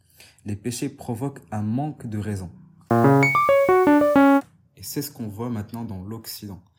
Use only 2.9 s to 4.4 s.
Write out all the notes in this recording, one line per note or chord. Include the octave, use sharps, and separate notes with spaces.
A#2
C#3
C#7
D6
C#5
F#4
D4
D5
C#4